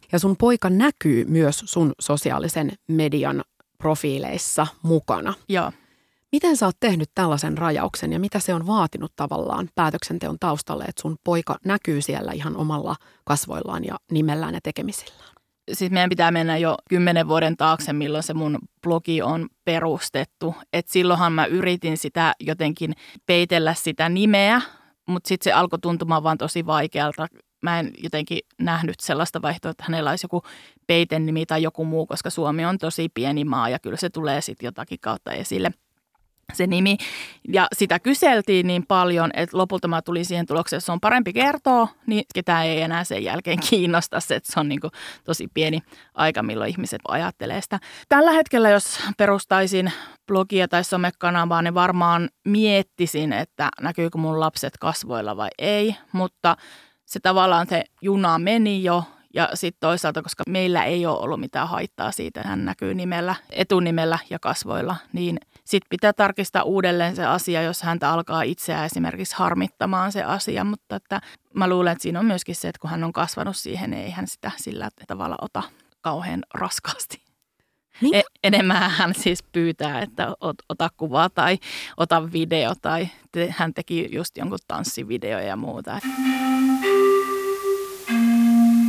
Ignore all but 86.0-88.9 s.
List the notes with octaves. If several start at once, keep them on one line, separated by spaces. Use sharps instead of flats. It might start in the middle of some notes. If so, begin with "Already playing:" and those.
C4
C4
G4
A#3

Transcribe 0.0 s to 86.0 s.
Ja sun poika näkyy myös sun sosiaalisen median profiileissa mukana. Joo. Miten sä oot tehnyt tällaisen rajauksen ja mitä se on vaatinut tavallaan päätöksenteon taustalle, että sun poika näkyy siellä ihan omalla kasvoillaan ja nimellään ja tekemisillään? Siis meidän pitää mennä jo kymmenen vuoden taakse, milloin se mun blogi on perustettu. Et silloinhan mä yritin sitä jotenkin peitellä sitä nimeä, mutta sitten se alkoi tuntumaan vaan tosi vaikealta. Mä en jotenkin nähnyt sellaista vaihtoehtoa, että hänellä olisi joku peitennimi tai joku muu, koska Suomi on tosi pieni maa ja kyllä se tulee sitten jotakin kautta esille– se nimi. Ja sitä kyseltiin niin paljon, että lopulta mä tulin siihen tulokseen, että se on parempi kertoa, niin ketään ei enää sen jälkeen kiinnosta se, että se on niin kuin tosi pieni aika, milloin ihmiset ajattelee sitä. Tällä hetkellä, jos perustaisin blogia tai somekanavaa, niin varmaan miettisin, että näkyykö mun lapset kasvoilla vai ei, mutta se tavallaan se juna meni jo ja sitten toisaalta, koska meillä ei ole ollut mitään haittaa siitä, hän näkyy nimellä, etunimellä ja kasvoilla, niin sitten pitää tarkistaa uudelleen se asia, jos häntä alkaa itseään esimerkiksi harmittamaan se asia. Mutta että mä luulen, että siinä on myöskin se, että kun hän on kasvanut siihen, niin ei hän sitä sillä tavalla ota kauhean raskaasti. Minkä? E- enemmän hän siis pyytää, että ot, ota kuvaa tai ota video tai te, hän teki just jonkun tanssivideo ja muuta.